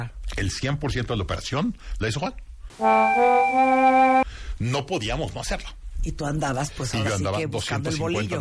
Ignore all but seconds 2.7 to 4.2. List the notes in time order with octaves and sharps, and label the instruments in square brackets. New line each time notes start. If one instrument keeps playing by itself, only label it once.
[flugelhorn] A3 [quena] G5
[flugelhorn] B3
C4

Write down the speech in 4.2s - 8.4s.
No podíamos no hacerla. Y tú andabas, pues Y ahora yo sí andaba que buscando el 250 bolillo.